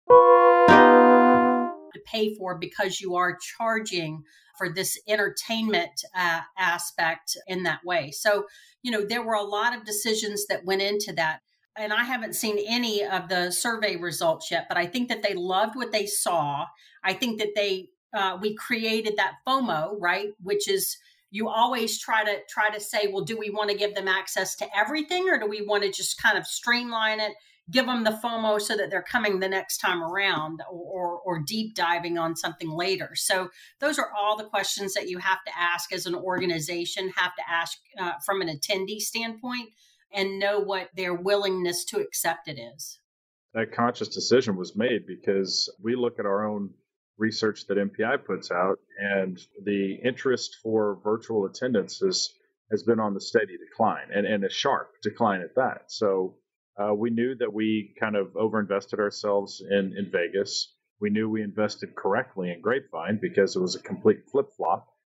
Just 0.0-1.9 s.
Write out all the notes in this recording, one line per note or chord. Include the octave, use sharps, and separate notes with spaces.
F4 B4 C#6
B3 D#4 G4 D#5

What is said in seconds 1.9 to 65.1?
to pay for because you are charging for this entertainment uh, aspect in that way so you know there were a lot of decisions that went into that and I haven't seen any of the survey results yet, but I think that they loved what they saw. I think that they uh, we created that FOMO, right? Which is you always try to try to say, well, do we want to give them access to everything, or do we want to just kind of streamline it, give them the FOMO so that they're coming the next time around, or or, or deep diving on something later? So those are all the questions that you have to ask as an organization, have to ask uh, from an attendee standpoint, and know what their willingness to accept it is. That conscious decision was made because we look at our own research that MPI puts out, and the interest for virtual attendance has been on the steady decline and, and a sharp decline at that. So uh, we knew that we kind of overinvested ourselves in, in Vegas. We knew we invested correctly in Grapevine because it was a complete flip flop